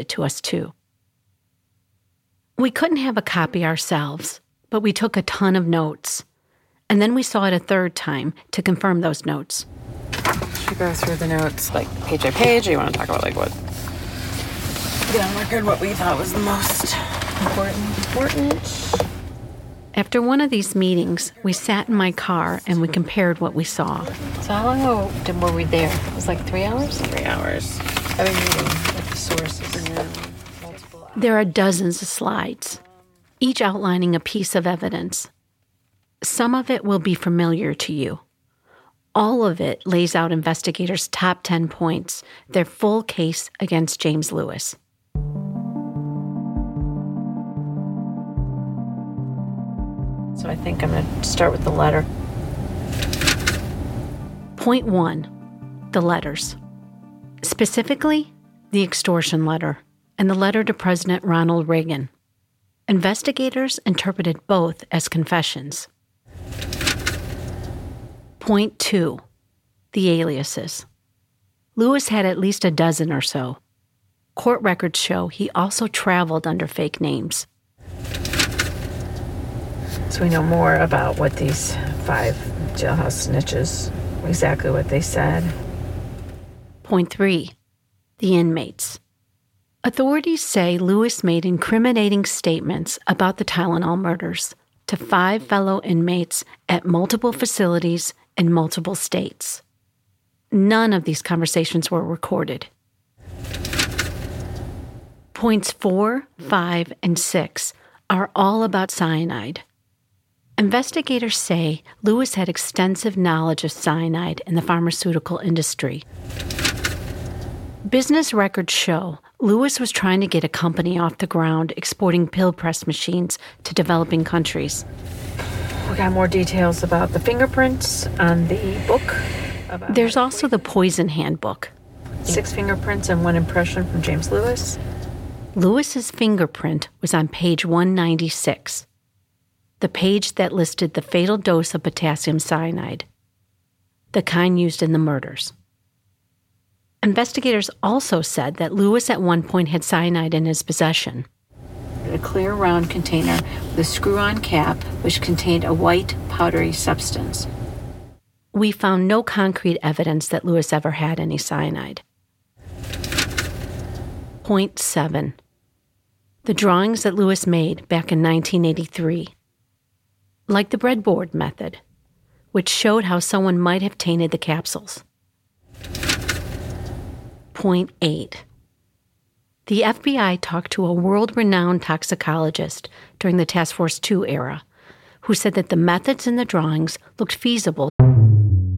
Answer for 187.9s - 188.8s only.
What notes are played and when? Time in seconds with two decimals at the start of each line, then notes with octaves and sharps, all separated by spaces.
187.99 C3
188.16 A2
188.31 G#2
188.49 F#2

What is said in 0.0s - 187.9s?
it to us, too. We couldn't have a copy ourselves, but we took a ton of notes. And then we saw it a third time to confirm those notes. Should we go through the notes like page by page, or you want to talk about like what? Get on record what we thought was the most important. Important. After one of these meetings, we sat in my car and we compared what we saw. So how long ago did, were we there? It was like three hours. Three hours. Having meeting with the sources. There are dozens of slides, each outlining a piece of evidence. Some of it will be familiar to you. All of it lays out investigators' top 10 points, their full case against James Lewis. So I think I'm going to start with the letter. Point one the letters. Specifically, the extortion letter and the letter to President Ronald Reagan. Investigators interpreted both as confessions. Point two the aliases. Lewis had at least a dozen or so. Court records show he also traveled under fake names. So we know more about what these five jailhouse snitches, exactly what they said. Point three the inmates. Authorities say Lewis made incriminating statements about the Tylenol murders to five fellow inmates at multiple facilities in multiple states. None of these conversations were recorded. Points four, five, and six are all about cyanide. Investigators say Lewis had extensive knowledge of cyanide in the pharmaceutical industry. Business records show Lewis was trying to get a company off the ground exporting pill press machines to developing countries. We got more details about the fingerprints on the book. There's also the poison handbook. Six fingerprints and one impression from James Lewis. Lewis's fingerprint was on page 196 the page that listed the fatal dose of potassium cyanide, the kind used in the murders. Investigators also said that Lewis at one point had cyanide in his possession. A clear round container with a screw on cap, which contained a white, powdery substance. We found no concrete evidence that Lewis ever had any cyanide. Point seven the drawings that Lewis made back in 1983 like the breadboard method, which showed how someone might have tainted the capsules. Point 8. The FBI talked to a world renowned toxicologist during the Task Force 2 era who said that the methods in the drawings looked feasible